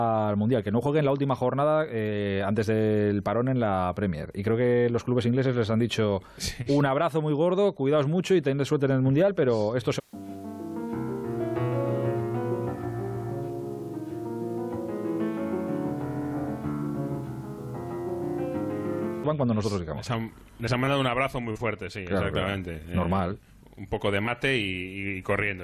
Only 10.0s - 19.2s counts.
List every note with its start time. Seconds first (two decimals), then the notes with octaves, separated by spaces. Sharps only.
10.13 G2
10.28 G2
10.44 A3
10.60 E3
10.76 A#3
10.93 C2
11.08 G3
11.24 A#2
11.40 E4
11.56 B2
11.72 C#4
11.87 G#3
12.04 A#2
12.18 A#2
12.34 B3
12.50 F#3
12.67 A#1
12.83 A#1
12.99 G3
13.14 A#2
13.30 C#3
13.47 C#3
13.62 G#3
13.77 E3
13.94 D#4
14.09 A#2
14.25 A#3
14.41 F3
14.58 B3
14.72 A2
14.88 G#3
15.05 E3
15.20 A3
15.37 F#2
15.52 F#3
15.68 D3
15.84 F1
16.00 F1
16.16 D3
16.32 D#2
16.48 A3
16.64 D2
16.80 F3
16.95 C#3
17.11 C2
17.26 C2
17.43 G#3
17.58 B2
17.74 F2
17.91 F2
18.06 F#3
18.22 D3
18.38 C4
18.54 G#2
18.70 G#3
18.85 F3
19.02 A3